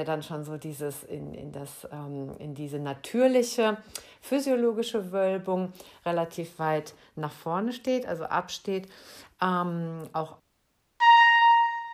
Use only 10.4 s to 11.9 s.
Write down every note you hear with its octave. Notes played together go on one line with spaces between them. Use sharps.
A#5